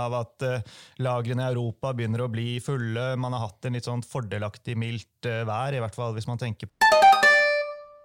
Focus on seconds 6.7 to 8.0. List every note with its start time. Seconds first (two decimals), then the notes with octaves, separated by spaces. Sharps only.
6.81 A5
6.92 D#5
7.02 G5
7.12 D#6
7.23 D5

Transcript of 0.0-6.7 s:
at lagrene i Europa begynner å bli fulle. Man har hatt en litt sånn fordelaktig mildt vær, i hvert fall hvis man tenker